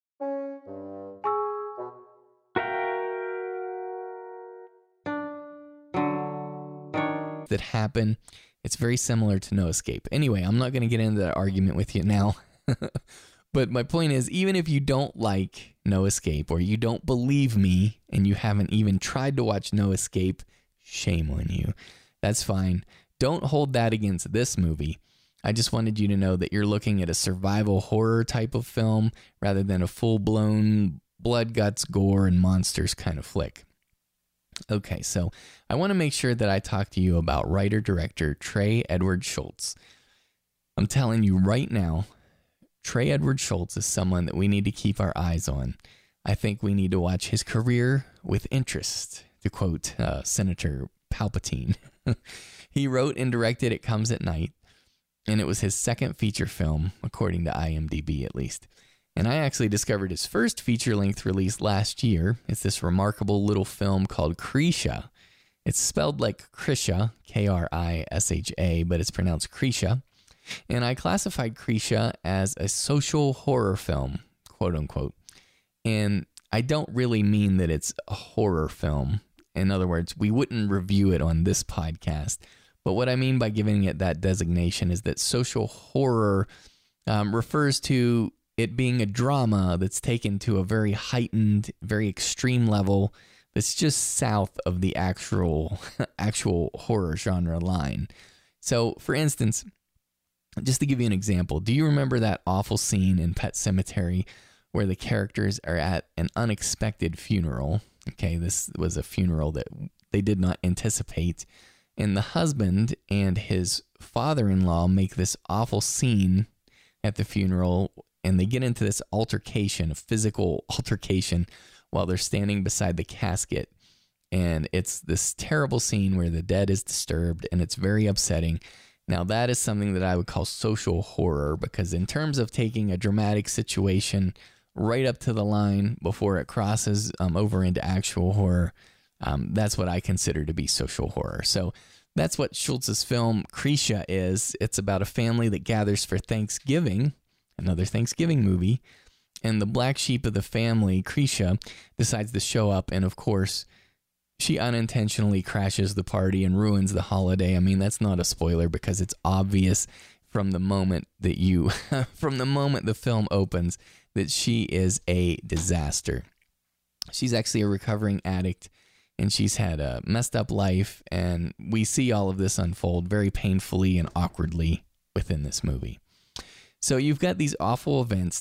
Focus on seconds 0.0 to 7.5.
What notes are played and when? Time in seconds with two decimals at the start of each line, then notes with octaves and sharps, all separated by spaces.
0.20 C#4
0.67 G2
1.24 G#4 G#5 C#6 E6
1.78 B2
2.56 F#4 A#4 E5 F5 G5
5.06 D4
5.94 D3 F#3
6.94 D#3 D4 C#5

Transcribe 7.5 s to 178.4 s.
that happen it's very similar to No Escape. Anyway, I'm not going to get into that argument with you now. but my point is even if you don't like No Escape or you don't believe me and you haven't even tried to watch No Escape, shame on you. That's fine. Don't hold that against this movie. I just wanted you to know that you're looking at a survival horror type of film rather than a full blown blood, guts, gore, and monsters kind of flick. Okay, so I want to make sure that I talk to you about writer director Trey Edward Shults. I'm telling you right now, Trey Edward Shults is someone that we need to keep our eyes on. I think we need to watch his career with interest, to quote uh, Senator Palpatine. he wrote and directed It Comes at Night, and it was his second feature film, according to IMDb at least. And I actually discovered his first feature length release last year. It's this remarkable little film called Krisha. It's spelled like Krisha, K R I S H A, but it's pronounced Krisha. And I classified Krisha as a social horror film, quote unquote. And I don't really mean that it's a horror film. In other words, we wouldn't review it on this podcast. But what I mean by giving it that designation is that social horror um, refers to it being a drama that's taken to a very heightened, very extreme level that's just south of the actual actual horror genre line. So, for instance, just to give you an example, do you remember that awful scene in Pet Sematary where the characters are at an unexpected funeral? Okay, this was a funeral that they did not anticipate. And the husband and his father in law make this awful scene at the funeral and they get into this altercation, a physical altercation, while they're standing beside the casket. And it's this terrible scene where the dead is disturbed and it's very upsetting. Now, that is something that I would call social horror because, in terms of taking a dramatic situation right up to the line before it crosses um, over into actual horror, um, that's what I consider to be social horror. So, that's what Shults's film Krisha is. It's about a family that gathers for Thanksgiving another Thanksgiving movie. And the black sheep of the family, Krisha, decides to show up. And of course, she unintentionally crashes the party and ruins the holiday. I mean, that's not a spoiler because it's obvious from the moment that you, from the moment the film opens, that she is a disaster. She's actually a recovering addict and she's had a messed up life. And we see all of this unfold very painfully and awkwardly within this movie. So you've got these awful events